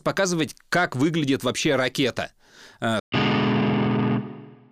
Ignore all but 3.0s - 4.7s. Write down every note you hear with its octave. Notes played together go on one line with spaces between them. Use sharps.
B2 D3 G3 G#3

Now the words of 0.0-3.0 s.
показывать, как выглядит вообще ракета, э,